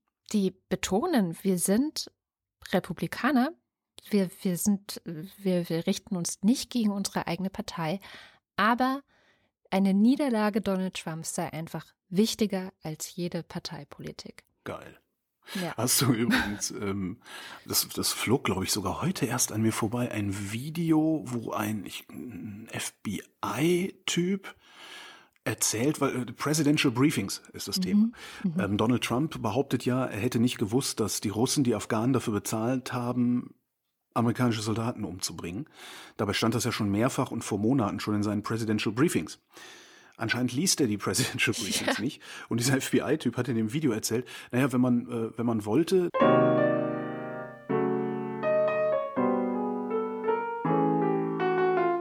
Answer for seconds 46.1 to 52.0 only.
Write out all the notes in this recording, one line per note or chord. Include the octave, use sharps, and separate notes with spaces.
C5
C3 D#3 F#3 A#3 D#4 C#5
D5
C#3 F#3 A3
D#5
D#5
C#5
B2 G3 B3 C5
G#4
A4
A4
A#4
E3 A3 C#4 G#4
G4
F#4
F#4
F4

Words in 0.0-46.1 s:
die betonen, wir sind Republikaner, wir, wir sind, wir, wir richten uns nicht gegen unsere eigene Partei, aber eine Niederlage Donald Trumps sei einfach wichtiger als jede Parteipolitik. Geil. Ja. Hast du übrigens, ähm, das, das flog, glaube ich, sogar heute erst an mir vorbei, ein Video, wo ein, FBI-Typ erzählt, weil äh, Presidential Briefings ist das mhm. Thema. Mhm. Ähm, Donald Trump behauptet ja, er hätte nicht gewusst, dass die Russen die Afghanen dafür bezahlt haben, amerikanische Soldaten umzubringen. Dabei stand das ja schon mehrfach und vor Monaten schon in seinen Presidential Briefings. Anscheinend liest er die Presidential Briefings ja. nicht. Und dieser FBI-Typ hat in dem Video erzählt, naja, wenn man, äh, wenn man wollte,